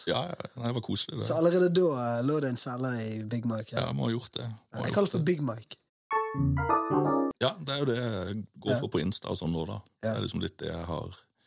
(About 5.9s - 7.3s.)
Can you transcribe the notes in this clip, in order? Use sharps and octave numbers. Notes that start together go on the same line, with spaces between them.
A4 A5 C#6
E2 C#3
A#4 F5 B5
E4 A4 B4 D5 D#6
D3 G3 F#4 G4 A4 C5
C#4 D#4 F4 G#4 A#4 D5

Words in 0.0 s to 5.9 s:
Ja, ja, det var koselig, det. Så allerede da eh, lå det en selger i Big Mike. Ja, Ja. jeg må ha gjort det. Må Jeg kaller det for Big Mike.